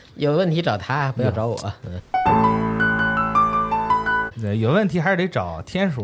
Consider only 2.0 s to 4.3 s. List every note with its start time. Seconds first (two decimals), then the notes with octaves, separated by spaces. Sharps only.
2.14 F#5
2.26 A1 A2 A3 A5
2.44 B5
2.80 F#6
2.99 F#6
3.17 E6
3.35 D6
3.53 D6
3.71 A5
3.90 B5
4.06 F#6